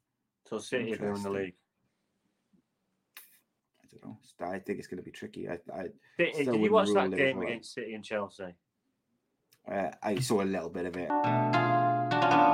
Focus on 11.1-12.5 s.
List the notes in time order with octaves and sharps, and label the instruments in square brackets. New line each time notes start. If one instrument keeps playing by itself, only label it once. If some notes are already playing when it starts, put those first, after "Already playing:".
Already playing: [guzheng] D4 F#4
B2 A3
F4 G#4
D4 F#4
C#4 F4
B3 D4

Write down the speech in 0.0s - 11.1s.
So City are win the league. I don't know. I think it's going to be tricky. I I, Did, did you watch that game against City and Chelsea? uh, I saw a little bit of it.